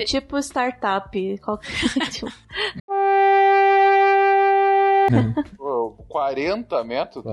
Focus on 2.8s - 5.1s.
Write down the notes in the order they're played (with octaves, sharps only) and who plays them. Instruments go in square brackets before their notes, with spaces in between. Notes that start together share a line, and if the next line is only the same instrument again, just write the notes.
[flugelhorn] G4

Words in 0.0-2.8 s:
É tipo startup. Qualquer... tipo,